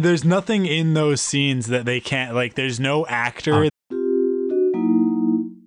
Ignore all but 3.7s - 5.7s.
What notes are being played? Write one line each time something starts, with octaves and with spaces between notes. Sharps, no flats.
C4 F4 G4
D4 F#4 D#5
F#3 A#3 D#4 E4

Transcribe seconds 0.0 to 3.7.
There's nothing in those scenes that they can't like. There's no actor uh-huh.